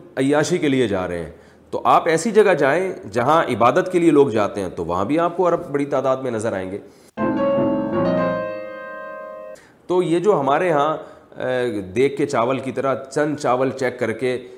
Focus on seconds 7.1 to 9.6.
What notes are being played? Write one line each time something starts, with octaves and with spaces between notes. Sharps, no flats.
C2 C3 D#3 A3 C5
C#5
C2 C3 D#3 A3
C2 A#2 F3 C4 C#5
D#5
C5